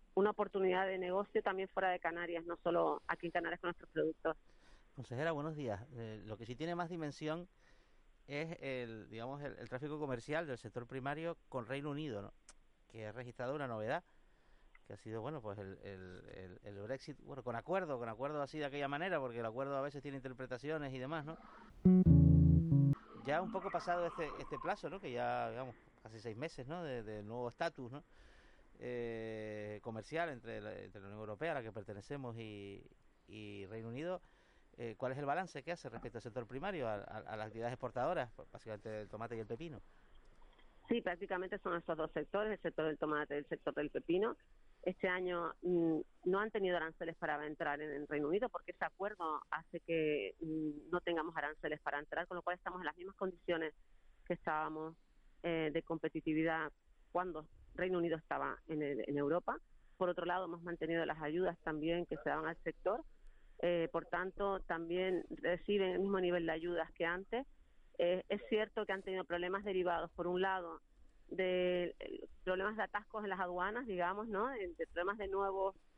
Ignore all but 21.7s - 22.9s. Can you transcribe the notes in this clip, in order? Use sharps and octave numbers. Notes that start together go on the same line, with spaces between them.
F#3
E2 C#3 E3
C#3